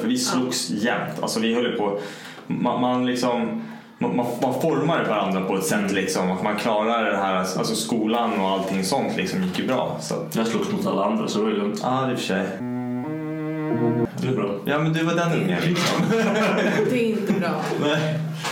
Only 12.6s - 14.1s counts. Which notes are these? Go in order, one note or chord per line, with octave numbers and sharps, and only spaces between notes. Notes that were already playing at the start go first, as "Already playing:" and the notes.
Already playing: B2
D#3
B2 A#3 F4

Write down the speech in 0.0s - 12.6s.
För vi slogs jämt. Alltså vi höll på. Man, man liksom man, man, man formar varandra på ett sätt liksom. Att man klarar det här, alltså skolan och allting sånt liksom gick ju bra. Så Jag slogs mot alla andra så det var ju lugnt. Ja, det är för sig.